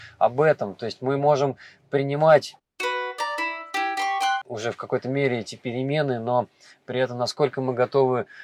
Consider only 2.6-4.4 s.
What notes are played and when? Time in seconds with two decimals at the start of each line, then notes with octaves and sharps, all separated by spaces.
2.80 F#4 B4
3.18 D5 A#5
3.38 E4
3.74 E4 G4
3.97 G4 C6 C#6
4.21 G5 C6 F#6